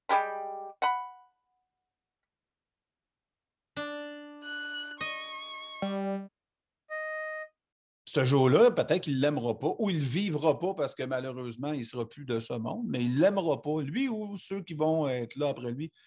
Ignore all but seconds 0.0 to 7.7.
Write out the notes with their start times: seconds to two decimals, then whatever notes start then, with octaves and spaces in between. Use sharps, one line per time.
0.09 G3 G#3 G4 B5
0.82 F#5 B5
3.76 D4
4.44 F#6
5.01 D#5 C#6
5.82 G3
6.90 D#5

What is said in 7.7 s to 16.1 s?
Ce jour-là, peut-être qu'il ne l'aimera pas ou il ne vivra pas parce que malheureusement, il ne sera plus de ce monde, mais il ne l'aimera pas. Lui ou ceux qui vont être là après lui,